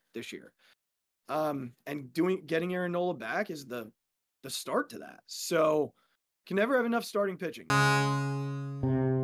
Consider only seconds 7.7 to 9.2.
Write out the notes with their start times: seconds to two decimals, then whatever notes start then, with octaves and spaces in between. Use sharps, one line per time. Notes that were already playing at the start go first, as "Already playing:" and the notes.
Already playing: C#3 G#3
8.83 C3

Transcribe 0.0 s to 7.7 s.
this year. Um, and doing getting Aaron Nola back is the the start to that. So can never have enough starting pitching.